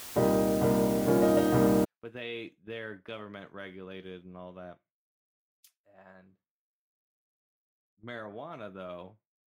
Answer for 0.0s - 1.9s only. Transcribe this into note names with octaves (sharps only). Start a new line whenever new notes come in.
C2 A#2 G3 A#3 D#4 G4
C2 A#2 G3 A#3
C2 A#2 G3 A#3 C#4 F4
D#4
D#4
C2 A#2 G3 A#3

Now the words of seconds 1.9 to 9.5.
but they they're government regulated and all that. And marijuana, though,